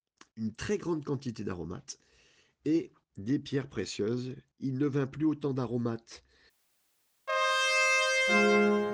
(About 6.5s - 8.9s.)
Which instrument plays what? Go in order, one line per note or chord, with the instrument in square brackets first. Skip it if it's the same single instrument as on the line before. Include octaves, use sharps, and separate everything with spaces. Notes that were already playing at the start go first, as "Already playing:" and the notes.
[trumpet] C5 [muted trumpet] D#5
[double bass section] G#3 [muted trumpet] F4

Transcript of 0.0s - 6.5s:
une très grande quantité d'aromates et des pierres précieuses. Il ne vint plus autant d'aromates